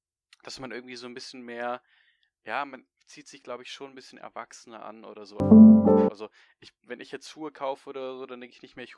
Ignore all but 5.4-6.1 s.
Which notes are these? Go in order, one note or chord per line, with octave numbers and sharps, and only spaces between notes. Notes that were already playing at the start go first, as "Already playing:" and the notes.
Already playing: G2 D3 G3 C4
A3
G3 D4 A4 C5